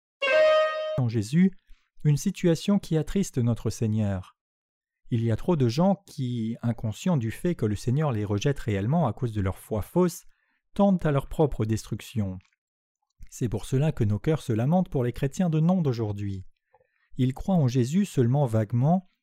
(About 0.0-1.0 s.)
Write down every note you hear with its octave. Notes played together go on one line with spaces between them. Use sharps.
C#5
C5
D#5